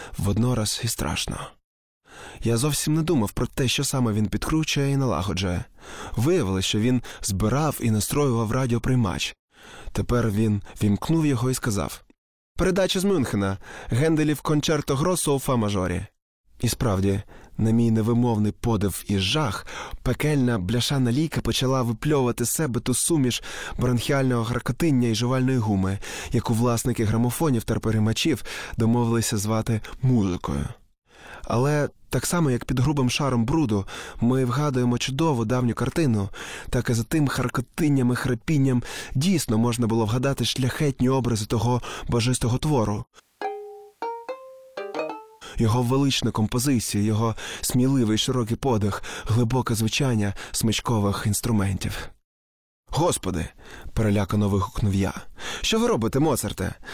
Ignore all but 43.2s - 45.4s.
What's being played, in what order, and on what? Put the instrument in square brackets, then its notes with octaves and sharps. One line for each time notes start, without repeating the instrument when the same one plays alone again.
[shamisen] G#4 G5
A#4
C5
G#3 G4 D5
D#3 D5 D#5
A4